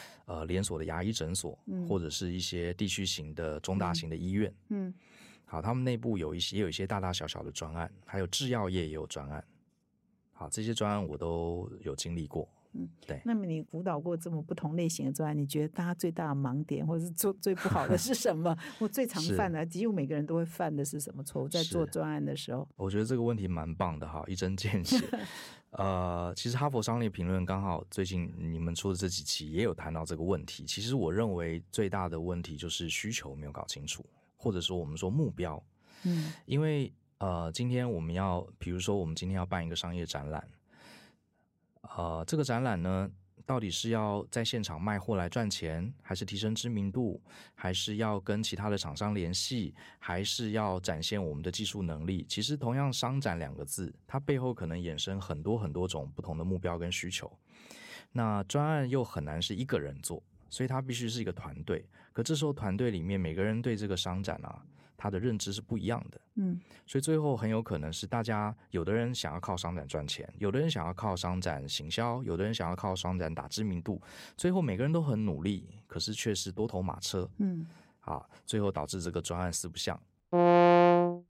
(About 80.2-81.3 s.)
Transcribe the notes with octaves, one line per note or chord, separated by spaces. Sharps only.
F3